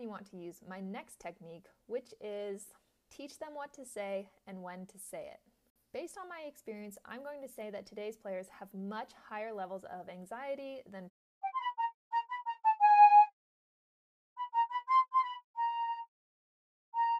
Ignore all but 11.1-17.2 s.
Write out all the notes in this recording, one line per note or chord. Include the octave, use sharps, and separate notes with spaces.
G5
C6
B5
A#5
A#5
B5
A#5
A5
G#5
B5
A#5
B5
C6
C6
B5
A#5
A#5